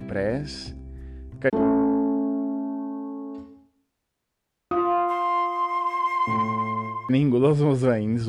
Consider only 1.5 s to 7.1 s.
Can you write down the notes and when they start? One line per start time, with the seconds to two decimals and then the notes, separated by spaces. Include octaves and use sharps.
1.53 A3 C#4
4.71 F4 D#6
5.09 C6
6.27 A2